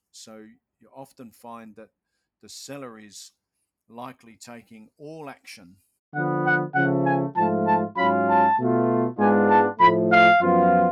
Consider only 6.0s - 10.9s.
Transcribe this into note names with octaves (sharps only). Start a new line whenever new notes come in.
D3 F3 B3 F#5
F#5
C#3 F3 A3 F#5
G#5
G#2 F3 A3 F4 A5
A5
G#2 F#3 C#4 F4 B5
A5
B2 A3 F4
G#2 G#3 B3 D4 F4 G#5
A5
A2 F3 A3 B5
F5
F#2 F3 B3 F4